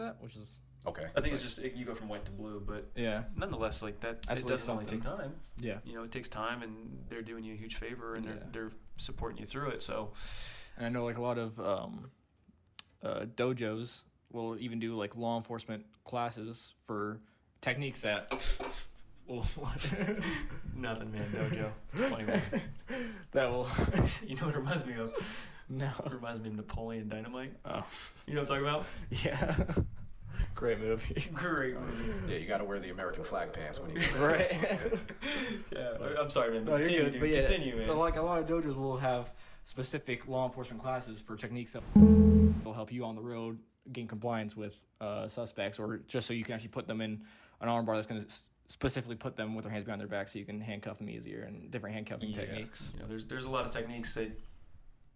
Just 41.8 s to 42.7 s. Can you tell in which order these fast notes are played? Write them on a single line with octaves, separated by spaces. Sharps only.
G#3 E2 A3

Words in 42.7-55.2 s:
will help you on the road gain compliance with uh, suspects, or just so you can actually put them in an armbar that's going to specifically put them with their hands behind their back, so you can handcuff them easier and different handcuffing Yeah. techniques. You know, there's there's a lot of techniques that